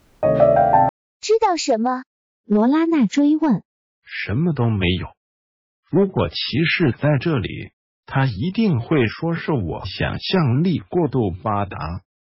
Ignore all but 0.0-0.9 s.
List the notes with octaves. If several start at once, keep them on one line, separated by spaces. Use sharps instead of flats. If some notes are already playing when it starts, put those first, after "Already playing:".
D2 C3 D#3 C#5 D#5
D5 E5
F5 G5
C3 G5 A5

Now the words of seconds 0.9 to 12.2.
知道什么？罗拉娜追问。什么都没有。如果骑士在这里，他一定会说是我想象力过度发达。